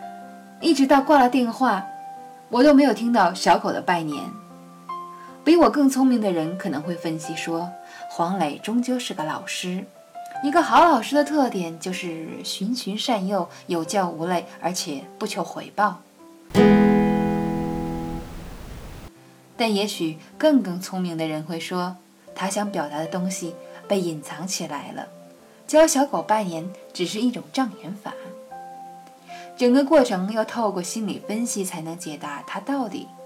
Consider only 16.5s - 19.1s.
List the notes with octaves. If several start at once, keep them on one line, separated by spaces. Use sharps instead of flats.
E3 G#3 B3